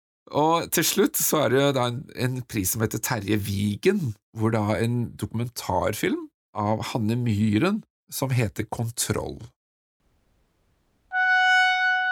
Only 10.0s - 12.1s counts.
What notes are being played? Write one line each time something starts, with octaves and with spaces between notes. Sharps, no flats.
F#5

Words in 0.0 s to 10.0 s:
Og til slutt så er det da en, en pris som heter Terje Vigen, hvor da en dokumentarfilm av Hanne Myhren som heter Kontroll.